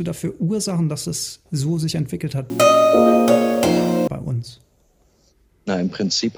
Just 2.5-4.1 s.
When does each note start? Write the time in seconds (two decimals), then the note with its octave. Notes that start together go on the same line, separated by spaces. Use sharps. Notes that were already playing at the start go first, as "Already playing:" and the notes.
Already playing: A#2 F#3 C#4 F4
2.60 D#5
2.93 A#3 F4 G#4 C5
3.28 C#5
3.63 F3 A#3 D#4 C5